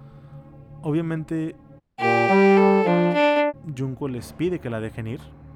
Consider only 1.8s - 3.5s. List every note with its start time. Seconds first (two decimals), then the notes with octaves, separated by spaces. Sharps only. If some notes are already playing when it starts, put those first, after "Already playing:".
2.00 A#2 G4
2.29 G3
2.57 A4
2.85 F3 D4
3.13 D4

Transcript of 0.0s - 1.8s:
Obviamente